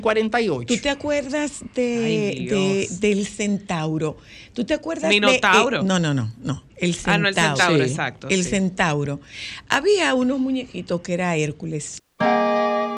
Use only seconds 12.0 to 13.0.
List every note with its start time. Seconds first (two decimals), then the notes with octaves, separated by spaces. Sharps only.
12.20 A#3 C4 G#4 D#5 F5 F#5 D6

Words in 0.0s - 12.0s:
48. ¿Tú te acuerdas de, Ay, de- del centauro? ¿Tú te acuerdas Minotauro. de eh, No, no, no, no. El centauro. Ah, no, el centauro, Sí. exacto. El sí. centauro. Había unos muñequitos que era Hércules.